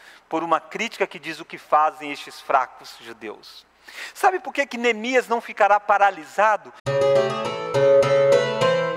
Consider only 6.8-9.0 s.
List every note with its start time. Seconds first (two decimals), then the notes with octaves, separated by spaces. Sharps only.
6.86 C#3 G4
7.01 G#4
7.15 A3 G4
7.30 G#4
7.45 E3 A4
7.74 C#3 A4
8.03 C#3 A4
8.32 A3 B4
8.61 E3 C5